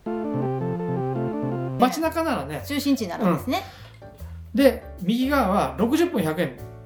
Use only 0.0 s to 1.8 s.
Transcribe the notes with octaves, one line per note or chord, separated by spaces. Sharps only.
A3 F4
D4
C3
G4
F3 A4
A4
C3
G4
A3 F4
D4
C3
F4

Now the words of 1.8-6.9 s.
街中ならね、中心地になるんですね、で、右側は60分100円。